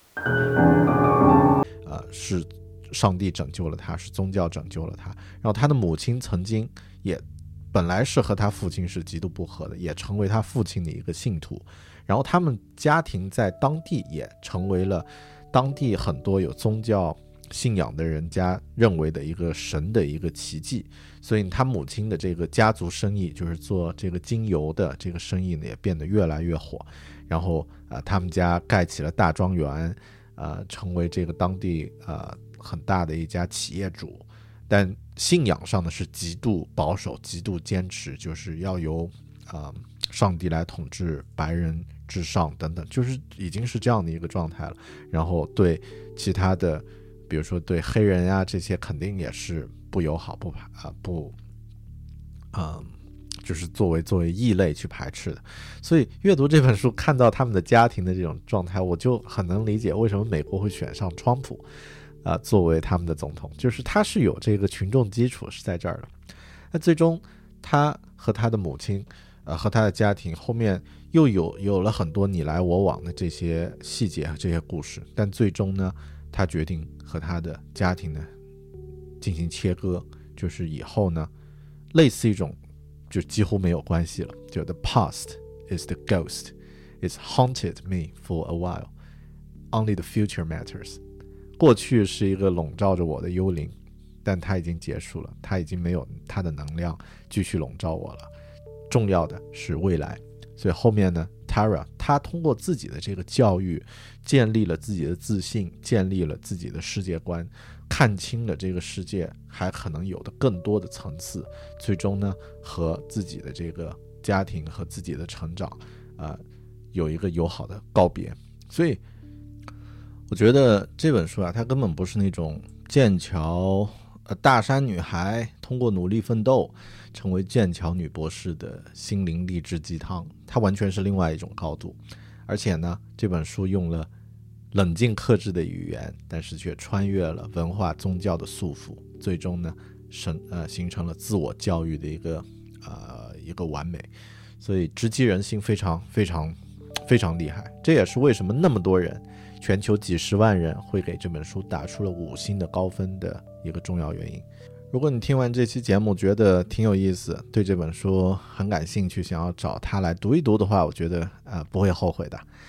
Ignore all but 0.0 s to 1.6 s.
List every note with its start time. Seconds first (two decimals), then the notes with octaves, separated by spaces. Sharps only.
0.17 G6
0.26 E1 F#6
0.56 E2 C#3 G3 D4
0.87 E1 D6
1.04 D6
1.09 C#6
1.20 E2 C#3 G3 D4 G5
1.29 A5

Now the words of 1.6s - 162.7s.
呃，是上帝拯救了他，是宗教拯救了他。然后他的母亲曾经。也本来是和他父亲是极度不和的，也成为他父亲的一个信徒。然后他们家庭在当地也成为了当地很多有宗教信仰的人家认为的一个神的一个奇迹。所以他母亲的这个家族生意，就是做这个精油的这个生意呢，也变得越来越火。然后啊、他们家盖起了大庄园，呃，成为这个当地呃很大的一家企业主。但信仰上呢是极度保守、极度坚持，就是要由啊、上帝来统治，白人至上等等，就是已经是这样的一个状态了。然后对其他的，比如说对黑人呀、这些，肯定也是不友好、不排啊不，嗯，就是作为作为异类去排斥的。所以阅读这本书，看到他们的家庭的这种状态，我就很能理解为什么美国会选上川普。啊，作为他们的总统，就是他是有这个群众基础是在这儿的。那最终，他和他的母亲，呃，和他的家庭后面又有有了很多你来我往的这些细节和这些故事。但最终呢，他决定和他的家庭呢进行切割，就是以后呢，类似一种就几乎没有关系了。就 The past is the ghost, it's haunted me for a while. Only the future matters. 过去是一个笼罩着我的幽灵，但它已经结束了，它已经没有它的能量继续笼罩我了。重要的是未来，所以后面呢，Tara 她通过自己的这个教育，建立了自己的自信，建立了自己的世界观，看清了这个世界还可能有的更多的层次，最终呢，和自己的这个家庭和自己的成长，啊、呃，有一个友好的告别。所以。我觉得这本书啊，它根本不是那种剑桥呃大山女孩通过努力奋斗成为剑桥女博士的心灵励志鸡汤，它完全是另外一种高度。而且呢，这本书用了冷静克制的语言，但是却穿越了文化宗教的束缚，最终呢，生呃形成了自我教育的一个呃一个完美，所以直击人心，非常非常非常厉害。这也是为什么那么多人。全球几十万人会给这本书打出了五星的高分的一个重要原因。如果你听完这期节目觉得挺有意思，对这本书很感兴趣，想要找它来读一读的话，我觉得呃不会后悔的。